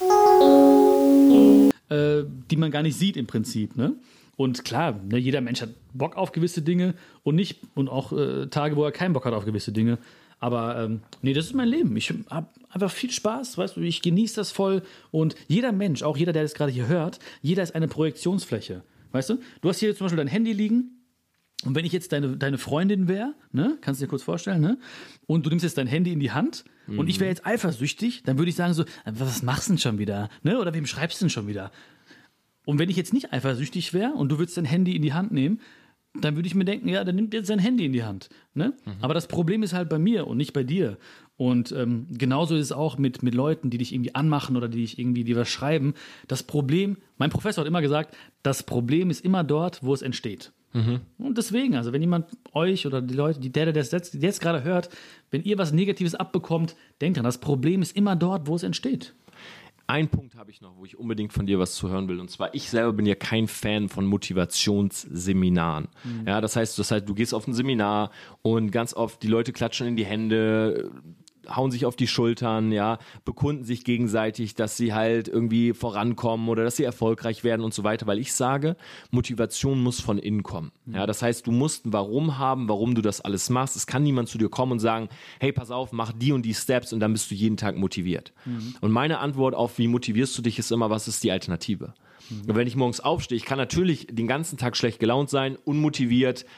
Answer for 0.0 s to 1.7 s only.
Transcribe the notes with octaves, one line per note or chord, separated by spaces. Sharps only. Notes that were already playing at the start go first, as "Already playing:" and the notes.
Already playing: F#4
G#4
F#4
C#4
B3
G#3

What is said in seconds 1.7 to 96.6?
äh, die man gar nicht sieht im Prinzip. Ne? Und klar, ne, jeder Mensch hat Bock auf gewisse Dinge und nicht und auch äh, Tage, wo er keinen Bock hat auf gewisse Dinge. Aber ähm, nee, das ist mein Leben. Ich habe einfach viel Spaß, weißt du, ich genieße das voll. Und jeder Mensch, auch jeder, der das gerade hier hört, jeder ist eine Projektionsfläche. Weißt du? Du hast hier zum Beispiel dein Handy liegen, und wenn ich jetzt deine, deine Freundin wäre, ne, kannst du dir kurz vorstellen, ne? Und du nimmst jetzt dein Handy in die Hand und ich wäre jetzt eifersüchtig, dann würde ich sagen so, was machst du denn schon wieder? Ne? Oder wem schreibst du denn schon wieder? Und wenn ich jetzt nicht eifersüchtig wäre und du würdest dein Handy in die Hand nehmen, dann würde ich mir denken, ja, dann nimmt jetzt sein Handy in die Hand. Ne? Aber das Problem ist halt bei mir und nicht bei dir. Und ähm, genauso ist es auch mit, mit Leuten, die dich irgendwie anmachen oder die dich irgendwie dir was schreiben. Das Problem, mein Professor hat immer gesagt, das Problem ist immer dort, wo es entsteht. Und deswegen, also wenn jemand euch oder die Leute, die der, der das jetzt, jetzt gerade hört, wenn ihr was Negatives abbekommt, denkt dran, das Problem ist immer dort, wo es entsteht. Ein Punkt habe ich noch, wo ich unbedingt von dir was zu hören will. Und zwar, ich selber bin ja kein Fan von Motivationsseminaren. Ja, das heißt, das heißt, du gehst auf ein Seminar und ganz oft die Leute klatschen in die Hände, hauen sich auf die Schultern, ja, bekunden sich gegenseitig, dass sie halt irgendwie vorankommen oder dass sie erfolgreich werden und so weiter, weil ich sage, Motivation muss von innen kommen. Ja, das heißt, du musst ein Warum haben, warum du das alles machst. Es kann niemand zu dir kommen und sagen, hey, pass auf, mach die und die Steps und dann bist du jeden Tag motiviert. Und meine Antwort auf, wie motivierst du dich, ist immer, was ist die Alternative? Und wenn ich morgens aufstehe, ich kann natürlich den ganzen Tag schlecht gelaunt sein, unmotiviert,